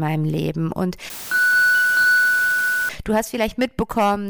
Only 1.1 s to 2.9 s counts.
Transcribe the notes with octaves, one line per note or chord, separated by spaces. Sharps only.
F#6
F#6
F#7
F#6
F#6
F#6
F#6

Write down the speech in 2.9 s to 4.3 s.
du hast vielleicht mitbekommen,